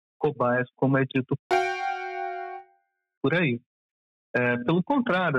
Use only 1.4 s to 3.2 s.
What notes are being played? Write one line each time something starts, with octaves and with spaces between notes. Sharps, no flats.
F#4 F5 G5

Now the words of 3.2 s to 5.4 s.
por aí. É, pelo contrário,